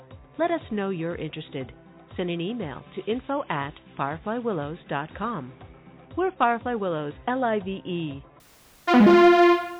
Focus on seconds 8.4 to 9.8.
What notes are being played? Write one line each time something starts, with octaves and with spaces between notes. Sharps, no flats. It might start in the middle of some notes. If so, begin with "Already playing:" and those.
F4
B3
G#3
F4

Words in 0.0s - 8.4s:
Let us know you're interested. Send an email to info at fireflywillows.com. We're Firefly Willows, L-I-V-E,